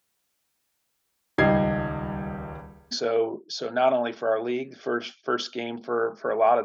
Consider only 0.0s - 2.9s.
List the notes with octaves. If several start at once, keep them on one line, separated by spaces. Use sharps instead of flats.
D#1 C#2 G3 D#4 G#6 C7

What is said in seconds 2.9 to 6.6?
So so not only for our league, first first game for for a lot of